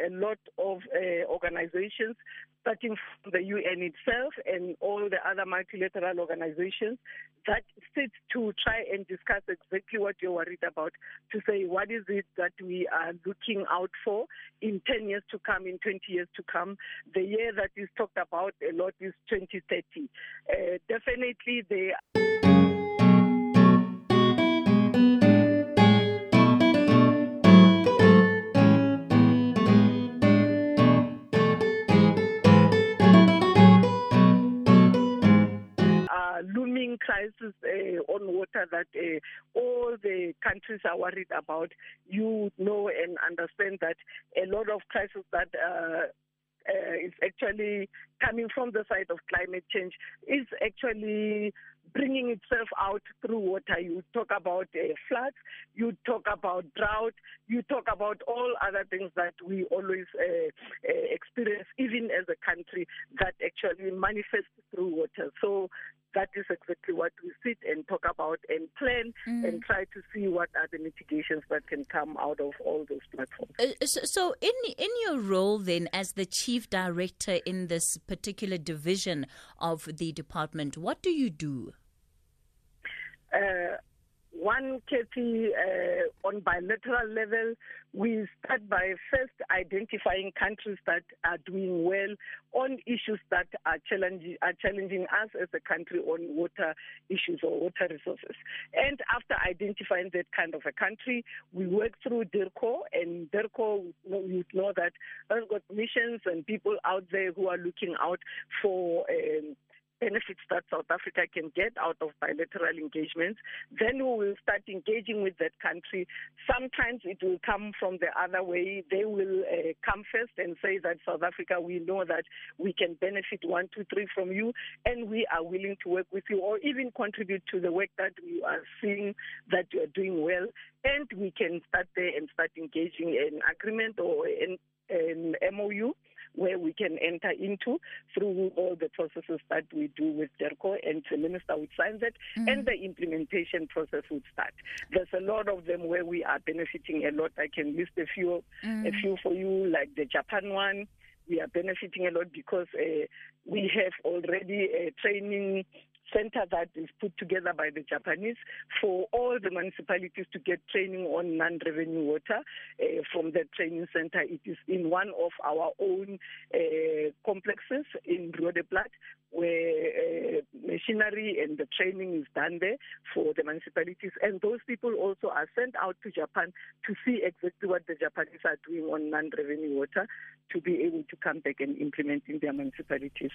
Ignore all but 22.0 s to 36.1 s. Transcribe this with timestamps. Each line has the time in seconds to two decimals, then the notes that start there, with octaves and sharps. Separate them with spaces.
22.15 A4
22.43 F#2 C#3 G#3 G#4
22.99 B2 F#3 A3
23.54 B2 F#3 A3
24.10 B2 G#3 F#4
24.38 E4
24.66 B2 G#3
24.94 B3
25.21 A2 G#3 D4
25.77 A2 G#3 G#4
26.32 B2 A3 E4
26.60 E4
26.74 D4
26.88 B2 A3
27.44 G#2 F#3 A3 E4
27.86 B4
27.99 G#2 F#3 A3 A4
28.55 A2 E3 G#3 C#4
29.10 A2 E3 G#3 B3
29.56 A3
29.66 A2 G#3 B3
30.22 A2 G#3 D4
30.77 E2 B2 A3
31.33 E2 B2 A3 A4
31.61 A4
31.88 G#2 E3 G#3 G#4
32.17 A4
32.44 G#2 E3 G#3 B4
32.72 A4
33.00 A2 F#3 A3 G#4
33.13 E4
33.28 E4
33.41 F#4
33.55 A2 F#3 A3 G#4
33.83 B4
34.11 B2 F#3 A3
34.66 B2 F#3 A3 A4
34.94 B4
35.22 G#2 E3 G#3
35.78 G#2 E3 G#3 F#4